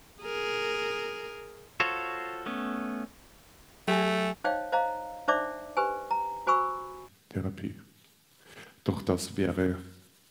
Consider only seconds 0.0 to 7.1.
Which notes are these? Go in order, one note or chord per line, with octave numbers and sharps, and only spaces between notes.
G#4 A#4
F4 F#4 A4 C5 C#5
A3 B3 C#4
F#3 A3 G4 G#5
D#4 C5 C#5 D#5 F5 G5
C5 D#5 F5 A#5
D4 D#4 C5 D5 E5 D6
G4 B4 C5 G#5
A#5
F#4 C5 G#5 B5 C#6 E6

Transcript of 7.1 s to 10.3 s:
Therapie. Doch das wäre